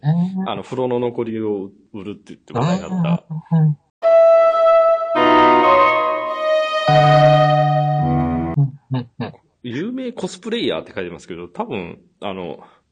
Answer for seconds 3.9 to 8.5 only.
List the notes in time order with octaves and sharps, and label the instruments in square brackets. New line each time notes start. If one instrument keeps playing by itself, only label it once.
[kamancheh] E5
[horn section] B2 B3 D#4 F4 A#5 B5
C#5 D#5 C6
[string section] D#5
[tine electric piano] D3 F#5
[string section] E2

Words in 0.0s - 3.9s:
ね。あの、風呂の残りを売るって言って話題になっ